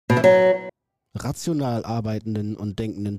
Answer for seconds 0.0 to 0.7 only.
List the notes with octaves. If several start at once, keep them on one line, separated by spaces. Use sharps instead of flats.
B2
E3
F#3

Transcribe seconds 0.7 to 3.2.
rational arbeitenden und denkenden